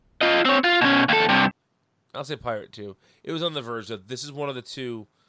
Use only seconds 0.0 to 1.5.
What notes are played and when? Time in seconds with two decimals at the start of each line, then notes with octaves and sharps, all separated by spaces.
0.21 F4 D#5
0.45 C4 C#5
0.64 F4
0.81 B2 C#4
1.09 D#2 A4
1.29 G2 C3